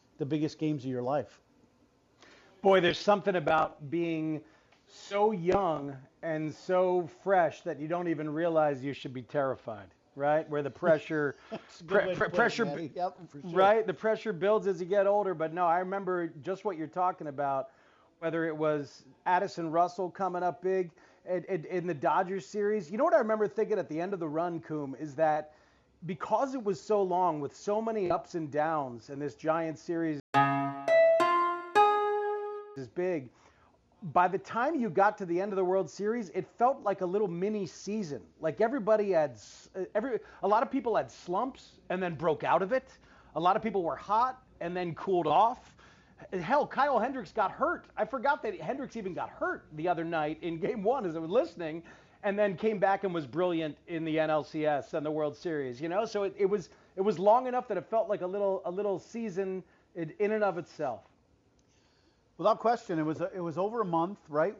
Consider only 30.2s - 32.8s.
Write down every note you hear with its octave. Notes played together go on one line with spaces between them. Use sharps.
C#3
E5
F4
G#4